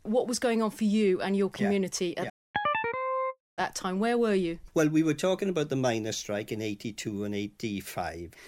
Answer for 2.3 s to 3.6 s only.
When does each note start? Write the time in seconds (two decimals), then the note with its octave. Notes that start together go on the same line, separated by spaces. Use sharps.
2.56 G#5
2.65 D5
2.75 A5
2.84 A#4
2.94 C5